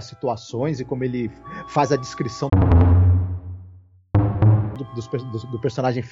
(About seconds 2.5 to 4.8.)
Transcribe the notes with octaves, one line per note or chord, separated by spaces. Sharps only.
G2
F#2
F2
F#2
G#2
A2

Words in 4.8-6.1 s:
do, dos, do, do personagem,